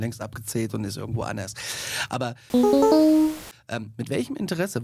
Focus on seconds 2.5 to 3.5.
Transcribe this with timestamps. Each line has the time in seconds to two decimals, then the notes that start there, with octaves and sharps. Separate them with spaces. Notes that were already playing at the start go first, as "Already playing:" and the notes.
2.54 B3
2.63 G#4
2.73 C#4
2.82 A4
2.92 D#4